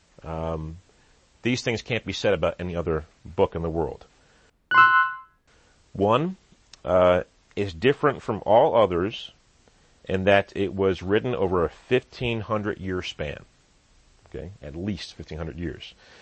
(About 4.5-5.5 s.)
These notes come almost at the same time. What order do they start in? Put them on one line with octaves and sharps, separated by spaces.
F#6 C6 E6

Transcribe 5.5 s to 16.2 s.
One uh, is different from all others in that it was written over a 1500 year span. Okay, at least 1500 years.